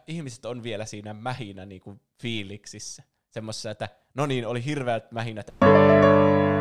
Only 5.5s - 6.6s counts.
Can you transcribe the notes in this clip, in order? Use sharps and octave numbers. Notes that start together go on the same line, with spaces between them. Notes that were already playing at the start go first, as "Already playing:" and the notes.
G2 D3 C#5
D5
E5
C#5